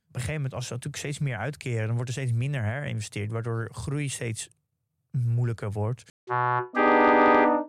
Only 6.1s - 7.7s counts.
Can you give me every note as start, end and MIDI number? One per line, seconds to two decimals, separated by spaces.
6.29 6.59 47
6.76 7.58 59
6.76 7.58 62
6.76 7.58 63
6.76 7.44 67
6.76 7.44 68